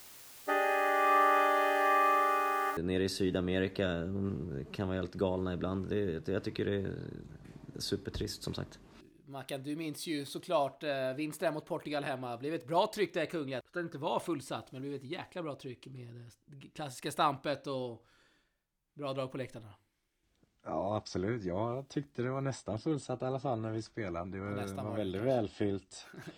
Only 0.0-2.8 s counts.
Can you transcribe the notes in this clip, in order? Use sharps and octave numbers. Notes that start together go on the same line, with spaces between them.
D4 G4 G#4 D5 D#5